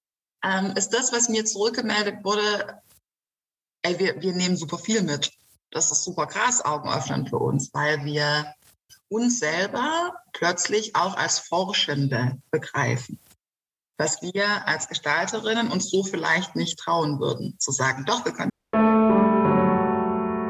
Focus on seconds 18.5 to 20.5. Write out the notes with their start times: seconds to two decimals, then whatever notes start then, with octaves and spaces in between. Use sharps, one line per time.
18.73 A3
19.09 G3
19.45 F#3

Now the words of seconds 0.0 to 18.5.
ähm, ist das, was mir zurückgemeldet wurde, ey, wir, wir nehmen super viel mit. Das ist super krass, Augenöffnern für uns, weil wir uns selber plötzlich auch als Forschende begreifen was wir als Gestalterinnen uns so vielleicht nicht trauen würden, zu sagen, doch, wir können